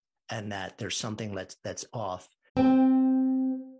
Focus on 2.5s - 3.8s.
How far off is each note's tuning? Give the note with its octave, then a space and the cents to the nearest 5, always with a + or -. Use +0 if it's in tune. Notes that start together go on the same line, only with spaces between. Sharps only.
C4 +0 G5 +20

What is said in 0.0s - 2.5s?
and that there's something that's that's off